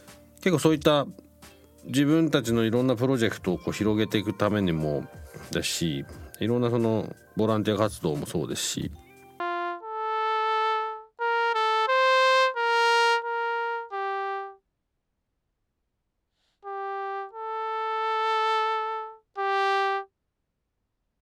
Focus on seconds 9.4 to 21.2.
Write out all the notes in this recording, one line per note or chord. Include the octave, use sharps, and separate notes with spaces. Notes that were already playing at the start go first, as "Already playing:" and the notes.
Already playing: F4
A4
A#4
A4
C5
A#4
A#4
G4
G4
A4
G4